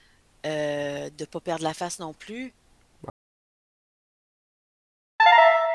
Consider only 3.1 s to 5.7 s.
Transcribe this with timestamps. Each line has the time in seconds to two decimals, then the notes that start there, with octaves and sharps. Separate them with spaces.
5.20 A5
5.26 F5
5.32 A#5
5.38 E5